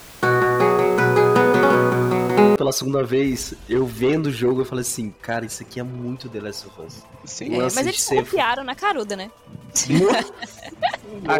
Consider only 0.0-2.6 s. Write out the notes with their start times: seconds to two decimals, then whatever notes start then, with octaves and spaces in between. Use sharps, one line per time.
0.23 B2 F#4
0.42 B2
0.60 F#3 G#4
0.79 F#3
0.98 B2 B4
1.16 B2 G#4
1.35 F#3 B3
1.54 F#3 B3
1.63 C#4
1.70 B2 B3
1.92 B2
2.11 F#3
2.29 F#3
2.37 G#3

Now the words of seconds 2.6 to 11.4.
pela segunda vez, eu vendo o jogo, eu falei assim, cara, isso aqui é muito The Last of Us. Sim. É, mas eles ser- copiaram na caruda, né? A